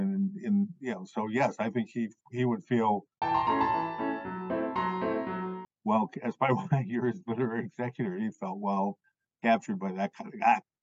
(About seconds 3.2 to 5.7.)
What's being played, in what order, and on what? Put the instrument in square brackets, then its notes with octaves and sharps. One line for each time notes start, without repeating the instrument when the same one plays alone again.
[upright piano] E3 G5 A5
A#5 C6
A3 C#4 E4 A#5 C6
A5 B5
E3
A3 C#4 E4
F#3
A3 C4 E4
F#3 A#5 C6
A3 C4 E4
F#3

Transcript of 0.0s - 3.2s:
And, and you know, so yes, I think he he would feel